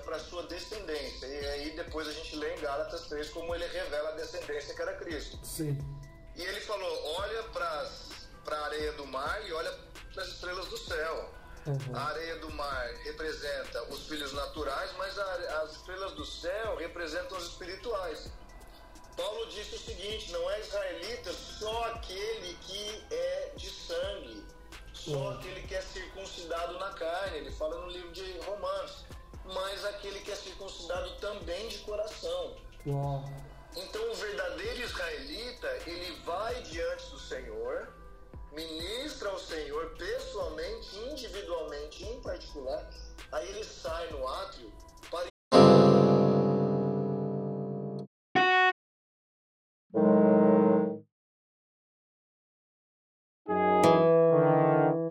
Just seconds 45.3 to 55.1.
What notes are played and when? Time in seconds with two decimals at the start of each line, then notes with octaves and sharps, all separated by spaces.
45.52 C#2 G2 D3 G#3 C4
48.36 F#4
49.93 A2 D#3 F#3 G#3
53.49 F#2 D#4 G#4
53.83 E3
54.31 D3 D#3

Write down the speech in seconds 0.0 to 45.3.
para sua descendência. E aí depois a gente lê em Gálatas 3 como ele revela a descendência que era Cristo. Sim. E ele falou: olha para a areia do mar e olha para as estrelas do céu. Uhum. A areia do mar representa os filhos naturais, mas a, as estrelas do céu representam os espirituais. Paulo disse o seguinte: não é israelita só aquele que é de sangue só aquele que é circuncidado na carne, ele fala no livro de Romanos, mas aquele que é circuncidado também de coração. Uau. Então o verdadeiro israelita, ele vai diante do Senhor, ministra ao Senhor pessoalmente, individualmente, em particular, aí ele sai no átrio para